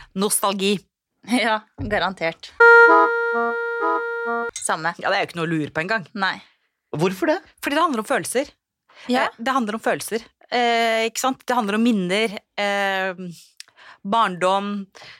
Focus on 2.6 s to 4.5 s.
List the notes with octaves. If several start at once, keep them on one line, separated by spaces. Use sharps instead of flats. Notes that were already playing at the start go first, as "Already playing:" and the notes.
Already playing: A#4
E4 G#4
A#3
E4 G#4
A#3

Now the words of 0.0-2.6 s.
Nostalgi. Ja, garantert.